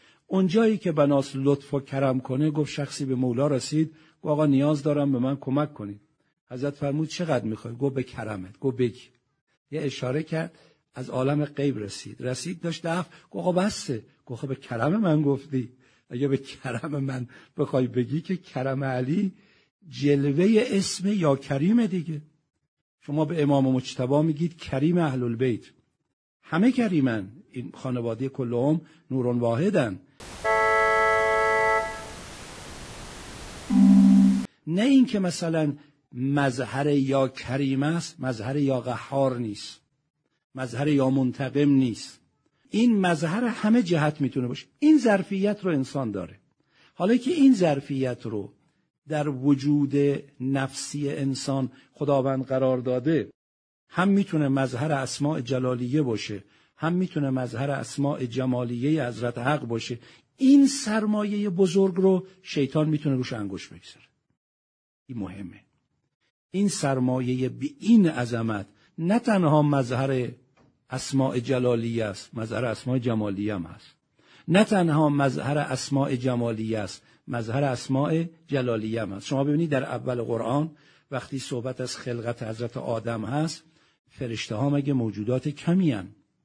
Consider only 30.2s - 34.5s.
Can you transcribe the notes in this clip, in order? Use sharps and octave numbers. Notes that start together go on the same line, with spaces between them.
A4 C#5 E5
G3 G#3 B3 C4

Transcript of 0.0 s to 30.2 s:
اون جایی که بناس لطف و کرم کنه گفت شخصی به مولا رسید گفت آقا نیاز دارم به من کمک کنید. حضرت فرمود چقدر می‌خوای؟ گفت به کرمت گفت بگی یه اشاره کرد از عالم غیب رسید. رسید داشت دفع گفت آقا بسته گفت خب به کرم من گفتی. اگه به کرم من بخوای بگی که کرم علی جلوه اسم یا کریم دیگه. شما به امام مجتبا میگید کریم اهل البیت همه کریمن. این خانواده کلهم نورون واحدن.